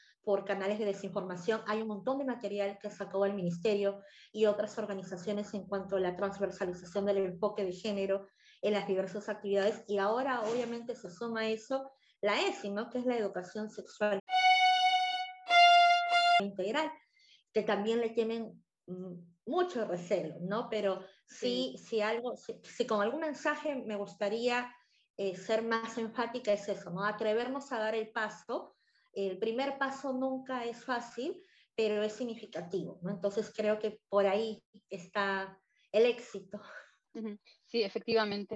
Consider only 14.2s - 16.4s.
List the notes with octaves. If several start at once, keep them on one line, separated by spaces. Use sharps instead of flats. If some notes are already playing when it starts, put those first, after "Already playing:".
F#5
F5
F5